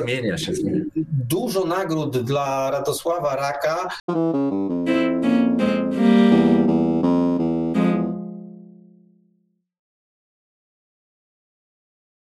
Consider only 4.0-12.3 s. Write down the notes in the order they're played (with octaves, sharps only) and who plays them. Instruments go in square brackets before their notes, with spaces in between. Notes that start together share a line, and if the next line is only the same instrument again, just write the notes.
[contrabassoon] F3
E3
C#3
G2
F2
[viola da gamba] C4 E4
A#3 C#4
G#3 C4
G3 A#3
[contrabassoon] E2
E2
F2
E2
[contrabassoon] F2 [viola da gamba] F3 G#3
[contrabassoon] E2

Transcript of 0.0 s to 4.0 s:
Zmienia się. Zmienia. Dużo nagród dla Radosława Raka